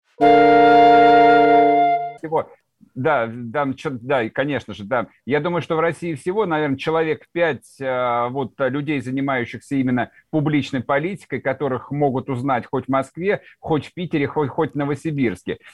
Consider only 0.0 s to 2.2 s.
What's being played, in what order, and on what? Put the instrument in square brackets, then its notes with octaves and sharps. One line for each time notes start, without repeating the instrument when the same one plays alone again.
[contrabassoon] D3 [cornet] A#4 [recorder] F5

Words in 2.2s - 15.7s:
всего да, да, да, конечно же, да. Я думаю, что в России всего, наверное, человек пять э, вот людей, занимающихся именно публичной политикой, которых могут узнать хоть в Москве, хоть в Питере, хоть, хоть в Новосибирске.